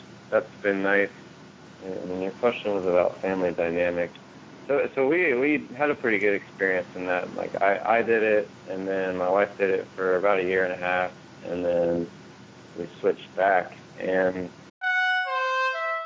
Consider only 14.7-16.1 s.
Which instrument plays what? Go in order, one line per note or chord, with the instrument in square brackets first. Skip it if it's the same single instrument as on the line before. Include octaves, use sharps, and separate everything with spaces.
[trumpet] F#5
C5
E5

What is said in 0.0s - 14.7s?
that's been nice. And your question was about family dynamics. So so we we had a pretty good experience in that. Like I I did it, and then my wife did it for about a year and a half, and then we switched back, and